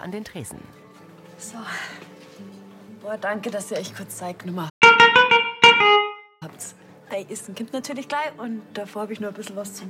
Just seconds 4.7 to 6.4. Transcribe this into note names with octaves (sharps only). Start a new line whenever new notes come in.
A#4
A#4
B4
A#4
A#4
G#4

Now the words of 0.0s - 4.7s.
an den Tresen. So. Boah, danke, dass ihr echt kurz Zeit genommen